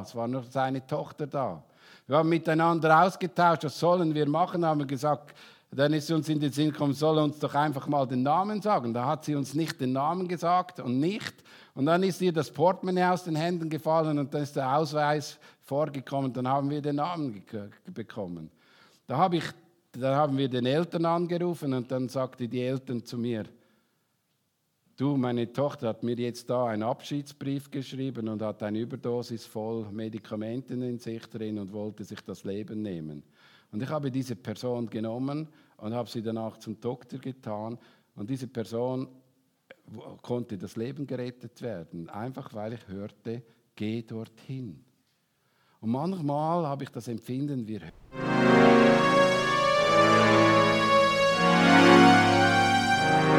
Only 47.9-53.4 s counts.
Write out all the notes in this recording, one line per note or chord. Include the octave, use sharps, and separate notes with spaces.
C3 D#3 F#3 A#3 C5
C#5
C#5
D5
A2 E3 G#3 D5
C#5
C#5
C#5
G#2 F3 A#3 C#4 F4 F#5
G5
C3 D#3 F#3